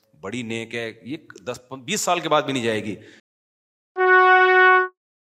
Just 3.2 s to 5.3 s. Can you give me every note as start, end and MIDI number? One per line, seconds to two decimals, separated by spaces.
3.98 4.82 66